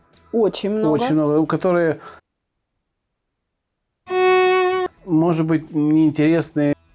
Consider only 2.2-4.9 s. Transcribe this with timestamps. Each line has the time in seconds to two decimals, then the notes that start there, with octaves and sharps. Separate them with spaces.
4.11 F#4